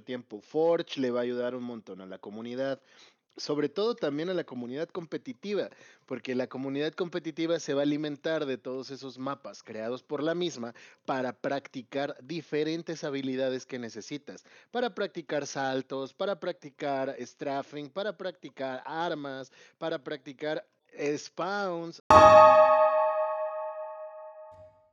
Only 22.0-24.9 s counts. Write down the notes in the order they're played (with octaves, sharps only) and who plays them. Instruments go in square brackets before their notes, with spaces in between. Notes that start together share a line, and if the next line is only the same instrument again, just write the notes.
[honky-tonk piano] D#5 G#5 A5 C#6 D#6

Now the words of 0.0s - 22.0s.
tiempo. Forge le va a ayudar un montón a la comunidad. Sobre todo también a la comunidad competitiva, porque la comunidad competitiva se va a alimentar de todos esos mapas creados por la misma para practicar diferentes habilidades que necesitas, para practicar saltos, para practicar strafing, para practicar armas, para practicar spawns,